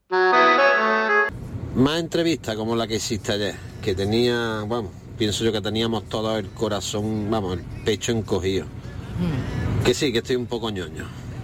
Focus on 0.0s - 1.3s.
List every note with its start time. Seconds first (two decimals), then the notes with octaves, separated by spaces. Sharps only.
0.12 F#3
0.33 B3 E4 D#6
0.58 C#5 G#5 E6
0.77 A3
1.09 G#4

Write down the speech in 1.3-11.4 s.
más entrevistas como la que hiciste ayer, que tenía, vamos, pienso yo que teníamos todo el corazón, vamos, el pecho encogido. Que sí, que estoy un poco ñoño.